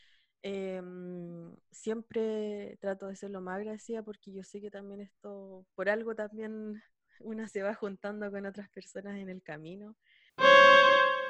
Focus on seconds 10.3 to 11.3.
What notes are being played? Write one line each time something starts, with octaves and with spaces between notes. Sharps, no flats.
C5 C#5